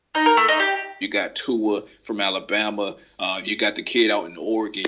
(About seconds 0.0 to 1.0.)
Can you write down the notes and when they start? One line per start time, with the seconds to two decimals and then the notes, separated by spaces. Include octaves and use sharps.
0.15 D#4
0.26 A#4
0.37 A3
0.48 D#4
0.60 G4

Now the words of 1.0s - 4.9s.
You got Tua from Alabama. Uh, you got the kid out in Oregon.